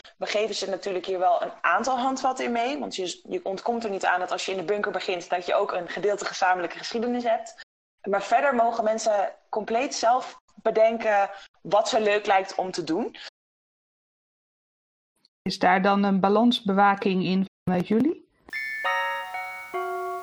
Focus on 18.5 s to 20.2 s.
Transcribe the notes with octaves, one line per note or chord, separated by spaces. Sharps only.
A6 C7 C#7
C#5 F#5 A#5 D#6 E6 A#6
F#5
F#4 F5